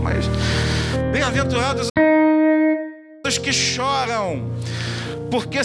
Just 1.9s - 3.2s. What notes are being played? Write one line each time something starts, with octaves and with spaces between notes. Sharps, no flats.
D#4